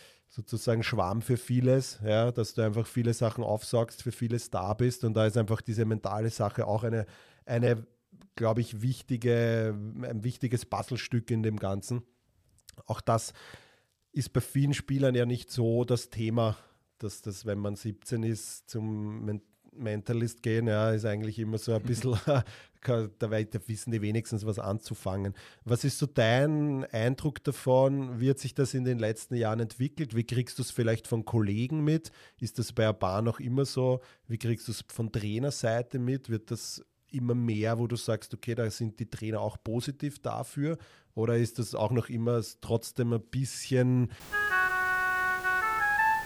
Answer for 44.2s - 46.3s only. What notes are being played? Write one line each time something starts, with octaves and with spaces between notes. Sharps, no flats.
G#4
F#4
F#4
F#4
A4
G#5
A5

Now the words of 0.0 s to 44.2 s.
sozusagen Schwarm für vieles, ja, dass du einfach viele Sachen aufsagst, für vieles da bist und da ist einfach diese mentale Sache auch eine, eine glaube ich, wichtige, ein wichtiges Puzzlestück in dem Ganzen. Auch das ist bei vielen Spielern ja nicht so das Thema, dass das, wenn man 17 ist, zum Mentalist gehen, ja, ist eigentlich immer so ein bisschen, da wissen die wenigstens was anzufangen. Was ist so dein Eindruck davon? Wie hat sich das in den letzten Jahren entwickelt? Wie kriegst du es vielleicht von Kollegen mit? Ist das bei der Bar noch immer so? Wie kriegst du es von Trainerseite mit? Wird das immer mehr, wo du sagst, okay, da sind die Trainer auch positiv dafür? Oder ist das auch noch immer trotzdem ein bisschen